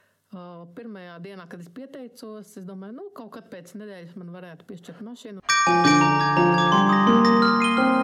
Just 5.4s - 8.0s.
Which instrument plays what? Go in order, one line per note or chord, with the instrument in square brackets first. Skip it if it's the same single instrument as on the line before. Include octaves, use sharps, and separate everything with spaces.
[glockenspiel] D6 G6 A#6 D7
[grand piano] F3 [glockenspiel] G#5
[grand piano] D3 [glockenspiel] D6 G6 A#6 D7
[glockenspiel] A#5
D6 G#6
[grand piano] F3 [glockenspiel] A#5
[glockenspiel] D6 G#6
[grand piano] G3 [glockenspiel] C6
[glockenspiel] D#6 A#6
[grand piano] A#3 [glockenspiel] C6
[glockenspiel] D#6 A#6
F6
C7 D#7 G7
[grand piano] C4 [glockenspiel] F6